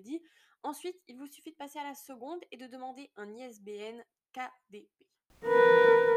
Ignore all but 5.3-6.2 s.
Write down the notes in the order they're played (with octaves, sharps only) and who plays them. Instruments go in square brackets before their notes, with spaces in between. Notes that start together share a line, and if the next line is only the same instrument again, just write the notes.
[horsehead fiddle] A#4 B4